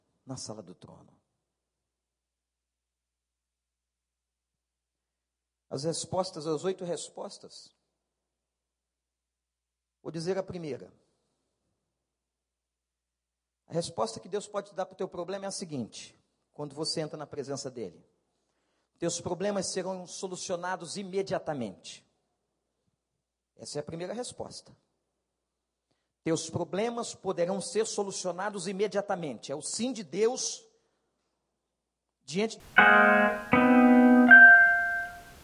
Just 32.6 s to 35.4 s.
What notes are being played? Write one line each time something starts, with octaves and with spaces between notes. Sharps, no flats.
G#3 A#3 G#4 C5 F#5
B3 C4 D#4
F5 G6